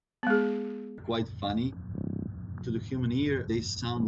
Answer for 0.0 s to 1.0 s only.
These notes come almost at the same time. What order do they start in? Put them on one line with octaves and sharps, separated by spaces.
B3 G#3 G#4